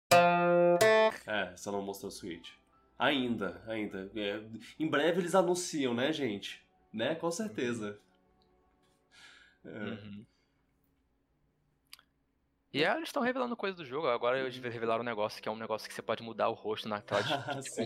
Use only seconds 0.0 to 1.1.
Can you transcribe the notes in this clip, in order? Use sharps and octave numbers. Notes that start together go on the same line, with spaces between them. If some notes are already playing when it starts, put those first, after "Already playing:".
F3
A3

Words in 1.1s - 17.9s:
É, só não mostrou Switch. Ainda, ainda. É, em breve eles anunciam, né, gente? Né? Com certeza. É, Uhum. E aí, eles estão revelando coisa do jogo. Agora eles revelaram um negócio que é um negócio que você pode mudar o rosto na tela de, de Sim.